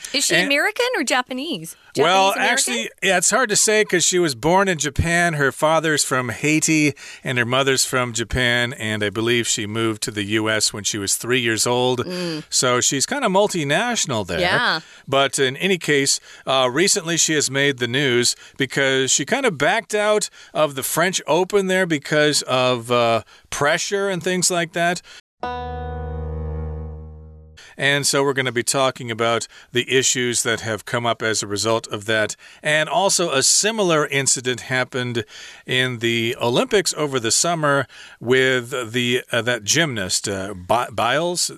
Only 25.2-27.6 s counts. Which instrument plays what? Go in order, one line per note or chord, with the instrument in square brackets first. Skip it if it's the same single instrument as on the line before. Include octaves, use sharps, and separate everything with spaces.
[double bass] D#2 [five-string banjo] B3